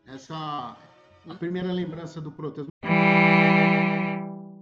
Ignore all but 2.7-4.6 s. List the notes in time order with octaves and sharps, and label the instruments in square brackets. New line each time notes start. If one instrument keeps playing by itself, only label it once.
[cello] E3 G3